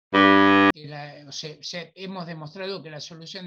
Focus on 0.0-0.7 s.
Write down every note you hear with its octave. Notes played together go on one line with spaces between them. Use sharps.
G2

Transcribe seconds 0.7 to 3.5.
que la, hemos demostrado que la solución